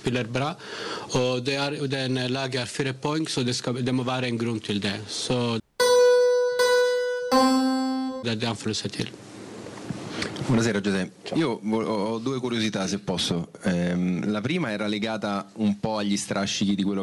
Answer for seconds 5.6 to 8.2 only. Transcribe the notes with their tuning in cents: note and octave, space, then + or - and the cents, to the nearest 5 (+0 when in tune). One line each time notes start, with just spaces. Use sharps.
B4 -5
B4 +0
C4 +0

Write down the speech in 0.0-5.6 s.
spiller bra. Og det er, den laget har fire poeng, så det, skal, det må være en grunn til det. Så